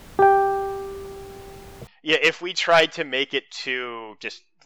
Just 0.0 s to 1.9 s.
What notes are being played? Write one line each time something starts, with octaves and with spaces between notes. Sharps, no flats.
G4 G5